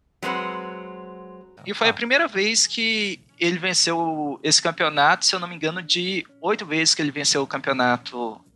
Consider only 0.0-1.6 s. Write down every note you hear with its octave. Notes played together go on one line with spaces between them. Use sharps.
F#3 G#3 C4 B4 F#5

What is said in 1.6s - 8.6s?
É, e foi tá. a primeira vez que ele venceu esse campeonato, se eu não me engano, de oito vezes que ele venceu o campeonato